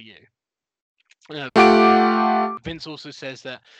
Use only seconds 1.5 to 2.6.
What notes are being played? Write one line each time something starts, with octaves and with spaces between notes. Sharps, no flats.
A3 F4 G4 F#5 D6 D7